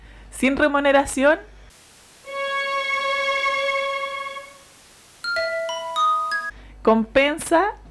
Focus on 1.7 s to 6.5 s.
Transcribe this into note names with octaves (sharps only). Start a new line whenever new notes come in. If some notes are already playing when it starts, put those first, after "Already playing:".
C#5 C#6
F6
E5
B5
D#6
G#6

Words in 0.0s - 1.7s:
sin remuneración